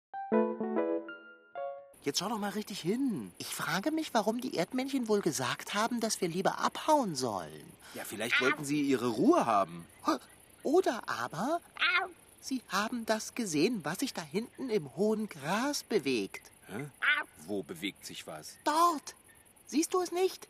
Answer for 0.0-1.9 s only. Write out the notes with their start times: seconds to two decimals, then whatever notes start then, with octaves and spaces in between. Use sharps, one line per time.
0.14 G5
0.32 A3 F4 B4 B5
0.61 A3 F#4
0.76 E4 G#4 B4 D5
1.08 F6
1.55 C#5 F5